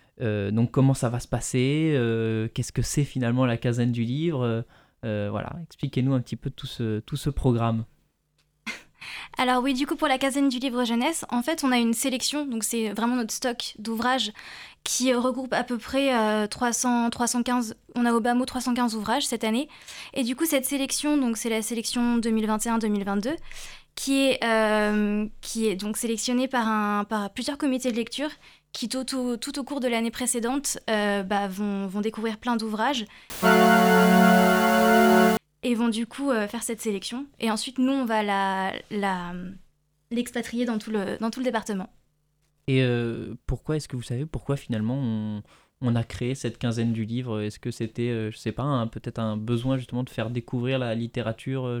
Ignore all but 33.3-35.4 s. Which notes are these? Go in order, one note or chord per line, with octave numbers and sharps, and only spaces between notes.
F#3 A3 F5 F#6